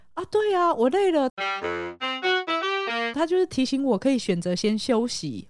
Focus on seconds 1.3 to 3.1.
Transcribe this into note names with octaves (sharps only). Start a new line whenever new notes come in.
G3
F2
C4
F#4
E4
G4
A#3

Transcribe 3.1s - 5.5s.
他就是提醒我可以选择先休息。